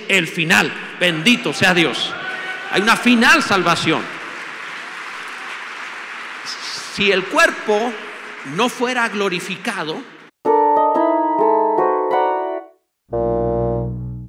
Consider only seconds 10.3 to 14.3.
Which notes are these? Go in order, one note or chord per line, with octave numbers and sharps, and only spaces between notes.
D4 A4 A#4 D5
D#5
D#4 E4 E5 B5
G#3 A4 B5
F#4 B4 C5
D5 F#5 A#5 B5
B1 A#2